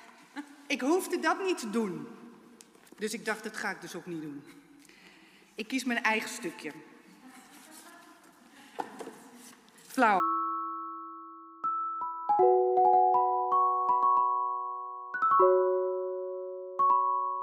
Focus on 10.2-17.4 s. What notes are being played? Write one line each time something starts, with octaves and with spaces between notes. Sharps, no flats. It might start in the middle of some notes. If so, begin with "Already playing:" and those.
Already playing: E4 C#6 E6
E6
B5
G#5
F#4 B4 F#5
F#5
G#5
F#5
B5
C#6
B5
C#6
B5
F#6
E6
C#6
F#4 C#5 B5
C#6
B5